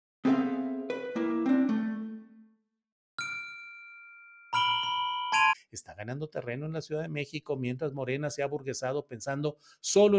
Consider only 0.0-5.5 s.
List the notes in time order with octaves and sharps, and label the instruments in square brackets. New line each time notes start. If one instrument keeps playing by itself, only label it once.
[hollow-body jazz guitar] B3 C4 G#4 A4 E5 F5
B4
A#3 E4
C4 D4
A3
[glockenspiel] F6 D7
A#5 B5 F6 D7 F#7 G7
B5
A5 C6 G#6 D7 D#7 F7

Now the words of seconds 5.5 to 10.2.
está ganando terreno en la Ciudad de México, mientras Morena se ha burguesado pensando solo